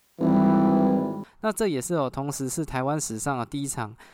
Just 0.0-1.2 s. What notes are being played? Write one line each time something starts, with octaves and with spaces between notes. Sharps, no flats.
G#1 E3 G3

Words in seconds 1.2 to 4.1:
那这也是哦，同时是台湾史上的第一场